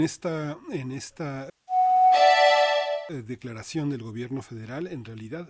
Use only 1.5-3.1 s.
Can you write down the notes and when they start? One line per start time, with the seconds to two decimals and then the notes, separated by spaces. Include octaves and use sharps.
1.69 F#5
2.12 D5 E5 A5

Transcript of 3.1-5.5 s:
eh, declaración del gobierno federal, en realidad